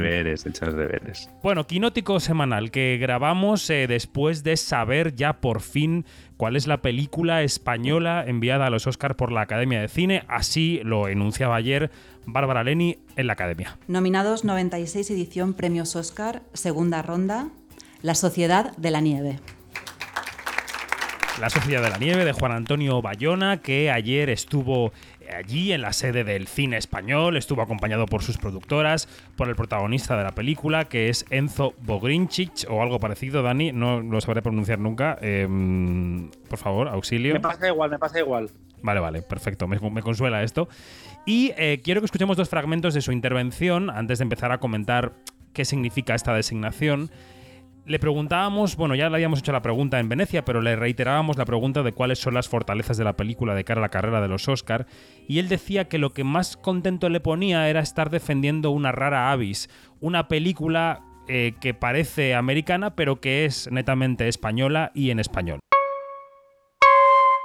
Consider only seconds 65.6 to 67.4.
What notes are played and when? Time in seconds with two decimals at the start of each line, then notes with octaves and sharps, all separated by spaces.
65.72 C#5
66.82 C#5 C6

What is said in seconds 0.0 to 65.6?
deberes, hechos deberes. Bueno, quinótico semanal que grabamos eh, después de saber ya por fin cuál es la película española enviada a los Oscars por la Academia de Cine. Así lo enunciaba ayer Bárbara Leni en la Academia. Nominados 96 edición Premios Oscar, segunda ronda, La Sociedad de la Nieve. La Sociedad de la Nieve de Juan Antonio Bayona, que ayer estuvo allí en la sede del cine español, estuvo acompañado por sus productoras, por el protagonista de la película, que es Enzo Bogrinchich o algo parecido, Dani, no lo sabré pronunciar nunca. Em, por favor, auxilio. Me pasa igual, me pasa igual. Vale, vale, perfecto, me, consuela esto. Y eh, quiero que escuchemos dos fragmentos de su intervención antes de empezar a comentar qué significa esta designación. Le preguntábamos, bueno, ya le habíamos hecho la pregunta en Venecia, pero le reiterábamos la pregunta de cuáles son las fortalezas de la película de cara a la carrera de los Oscar, y él decía que lo que más contento le ponía era estar defendiendo una rara avis, una película eh, que parece americana, pero que es netamente española y en español.